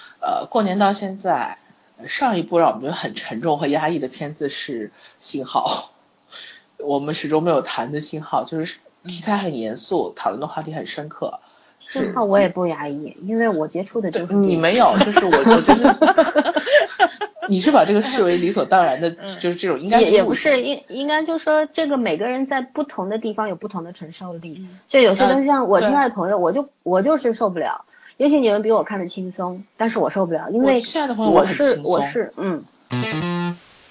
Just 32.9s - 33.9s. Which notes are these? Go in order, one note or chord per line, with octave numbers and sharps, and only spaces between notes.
B2
A3
D#3
F3